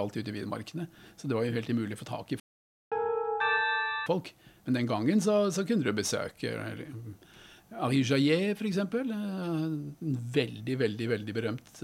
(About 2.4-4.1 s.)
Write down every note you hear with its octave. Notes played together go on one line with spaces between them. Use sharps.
A4 A#4 G#5
A5 D6 G6 A6 E7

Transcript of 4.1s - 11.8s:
folk. Men den gangen så, så kunne du besøke Ari Jaillet, f.eks. En veldig, veldig veldig berømt